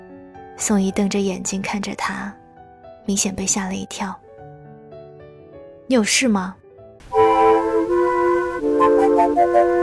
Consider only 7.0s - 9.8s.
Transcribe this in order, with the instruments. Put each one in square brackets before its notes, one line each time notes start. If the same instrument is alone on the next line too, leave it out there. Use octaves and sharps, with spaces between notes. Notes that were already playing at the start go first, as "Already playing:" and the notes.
[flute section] E4 A4 C5 G5 B5
F4 B4
D4 F4 A4 C5
A5 C6
G5 B5
F5 A5
F4 B4 D5 F5
D5 F5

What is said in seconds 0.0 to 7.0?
宋怡瞪着眼睛看着他，明显被吓了一跳。你有事吗？